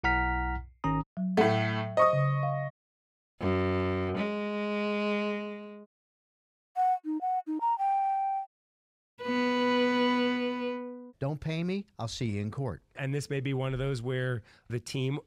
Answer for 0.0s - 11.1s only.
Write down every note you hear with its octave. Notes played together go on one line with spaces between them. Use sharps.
B1 E4 F#5 A#5 F6 B6
G#1 D#3 C#4 A#5 D#6
F#3
A2 A3 F#5
C5 D#5 C#6 D#6
C#3
F5
F#2
G#3
F#5
D#4
F#5
D#4
A#5
G5
B3 B4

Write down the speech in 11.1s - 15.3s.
Don't pay me. I'll see you in court." and this may be one of those where the team